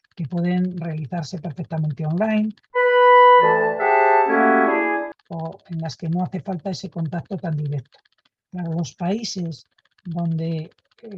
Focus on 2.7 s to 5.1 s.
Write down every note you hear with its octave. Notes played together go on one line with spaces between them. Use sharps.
B4 B5
D2 E3 A5
G4 G#4 C5 E5 F#5 A5
G3 A3 A#3 C#4 E4 F#4
D4 E4 G#4